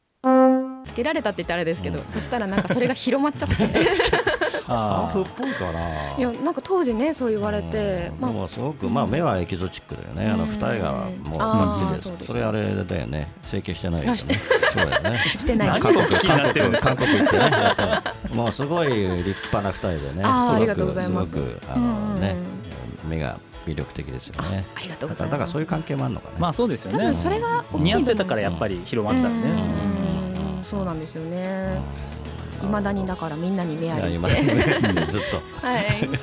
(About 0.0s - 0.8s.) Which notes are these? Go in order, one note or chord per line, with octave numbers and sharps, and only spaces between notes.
C4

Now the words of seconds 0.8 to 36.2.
つけられたって言ったらあれですけど、うん。そしたらなんかそれが広まっちゃってハあー。フっぽいかないやなんか当時ねそう言われてうん、まあ。でもすごく、まあ、目はエキゾチックだよね、あのうん二重がもうバッチリです、そうです。それあれだよね、整形してないよね、あしてそうだよね、 してない。何韓国韓国韓国行ってね、もうすごい立派な二重でね、すごくありがとうございます。すごくあの、ねうん目が魅力的ですよね。ありがとうだからございます。だからそういう関係もあるのかね。まあそうですよね。多分それが似合ってたからやっぱり広まったんでね、そうなんですよねいまだにだからみんなにメアリいや今ーでずっと。は